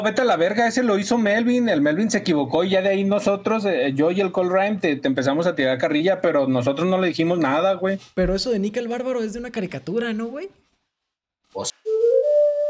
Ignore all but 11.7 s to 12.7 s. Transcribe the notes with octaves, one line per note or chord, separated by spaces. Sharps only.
A4
A#4
C5
D5